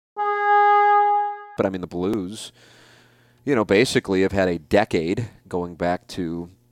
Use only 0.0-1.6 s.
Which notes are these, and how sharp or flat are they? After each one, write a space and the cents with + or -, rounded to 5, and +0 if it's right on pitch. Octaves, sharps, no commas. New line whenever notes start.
G#4 -15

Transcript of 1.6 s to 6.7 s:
But I mean the Blues you know, basically have had a decade going back to,